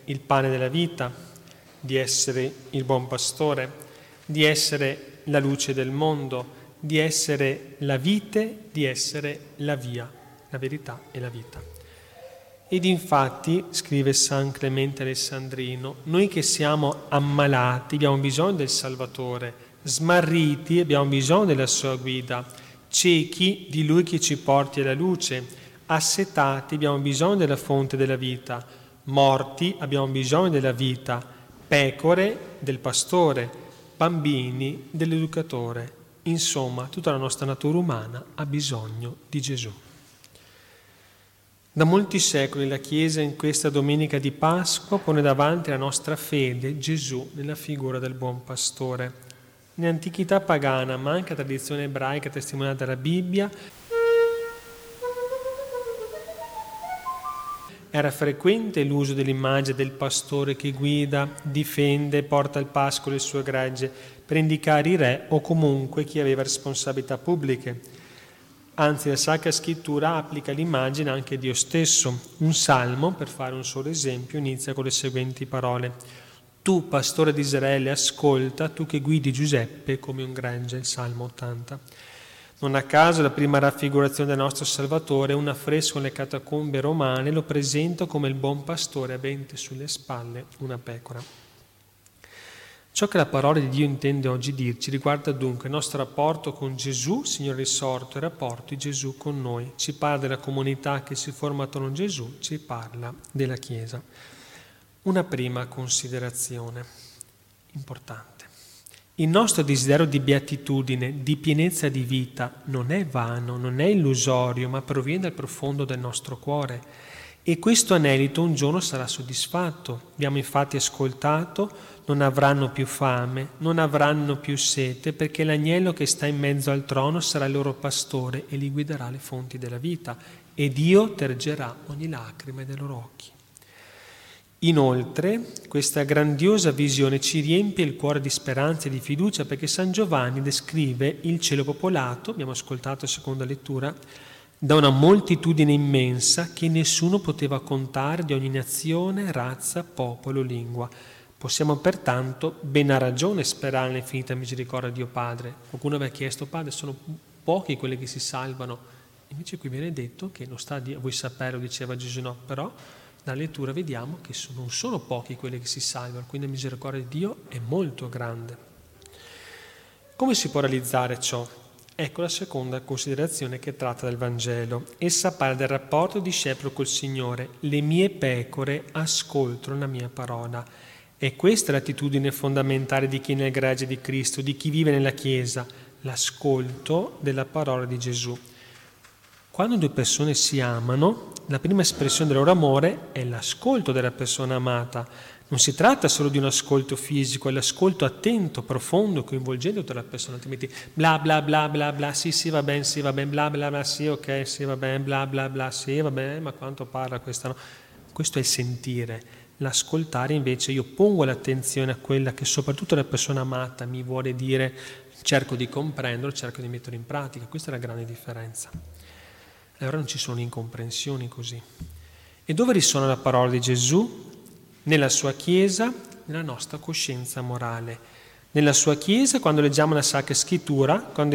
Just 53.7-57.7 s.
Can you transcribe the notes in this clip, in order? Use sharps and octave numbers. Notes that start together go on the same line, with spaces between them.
A#4
B4
B4
C5
C5
C#5
B4
A#4
A4
D#5
E5
A#5
A5
F5
F#5
C6
D6